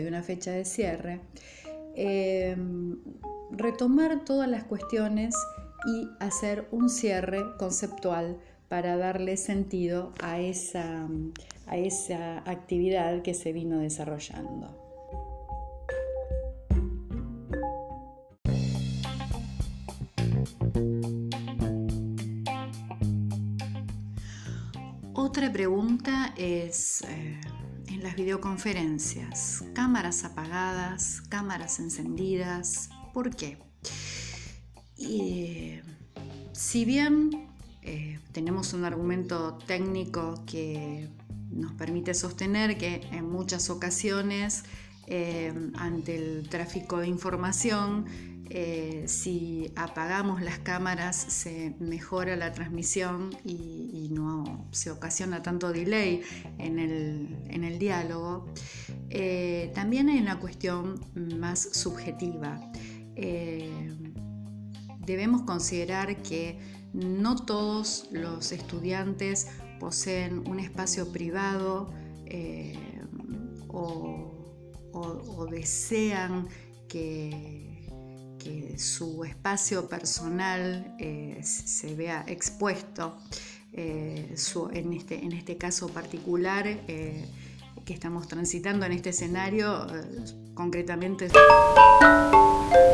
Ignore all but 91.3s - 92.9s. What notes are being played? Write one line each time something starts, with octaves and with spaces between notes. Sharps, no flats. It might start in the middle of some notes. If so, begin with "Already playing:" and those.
A4 D5 D6 G#6 E7
A#5
C#5 A5 B5
D4 E5 E6 F#6 A#6
G4 A5
C5 F5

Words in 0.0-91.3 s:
y una fecha de cierre, em, retomar todas las cuestiones y hacer un cierre conceptual para darle sentido a esa, a esa actividad que se vino desarrollando. Otra pregunta es eh, en las videoconferencias, cámaras apagadas, cámaras encendidas, ¿por qué? Y, si bien eh, tenemos un argumento técnico que nos permite sostener que en muchas ocasiones eh, ante el tráfico de información eh, si apagamos las cámaras se mejora la transmisión y, no se ocasiona tanto delay en el, diálogo. Eh, también hay una cuestión más subjetiva. Debemos considerar que no todos los estudiantes poseen un espacio privado o desean que su espacio personal eh, se vea expuesto. Eh, en, este, en, este, caso particular eh, que estamos transitando en este escenario, concretamente